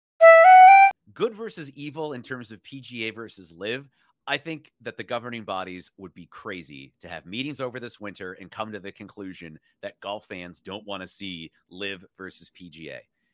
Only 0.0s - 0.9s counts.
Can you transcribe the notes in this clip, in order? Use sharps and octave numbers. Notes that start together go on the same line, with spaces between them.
E5
F#5
G5